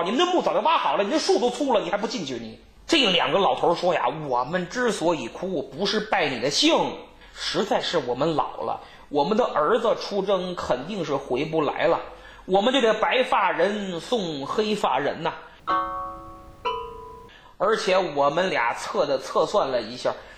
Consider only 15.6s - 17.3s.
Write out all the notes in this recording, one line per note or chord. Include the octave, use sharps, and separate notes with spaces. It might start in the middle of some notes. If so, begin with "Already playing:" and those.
E4 C#5 F#5 C#6 D#6 E6
A4 A#4 B5 C6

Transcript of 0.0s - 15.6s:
你们那墓早就挖好了，你那树都粗了，你还不进去？你这两个老头说呀，我们之所以哭，不是拜你的姓，实在是我们老了，我们的儿子出征肯定是回不来了，我们就得白发人送黑发人呐。